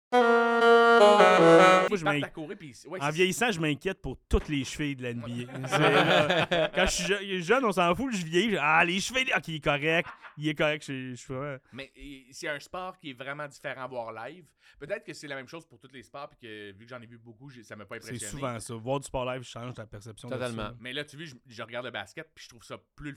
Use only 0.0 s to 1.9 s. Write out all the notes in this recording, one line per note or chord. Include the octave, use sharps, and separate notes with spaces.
B3
A#3
A#3
G#3
F#3
E3
F#3